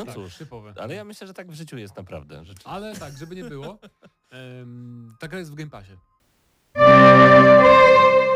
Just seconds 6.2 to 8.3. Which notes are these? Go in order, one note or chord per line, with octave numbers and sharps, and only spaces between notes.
C3 G3 C4 D5
D5
C5